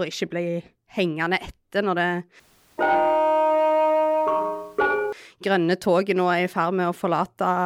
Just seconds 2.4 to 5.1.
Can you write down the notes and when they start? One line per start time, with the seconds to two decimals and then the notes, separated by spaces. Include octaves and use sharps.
2.79 D#4 F4 C5 G5
4.27 G#4 C#6
4.78 G#4 C5 G#5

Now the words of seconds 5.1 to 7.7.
grønne toget nå er i ferd med å forlate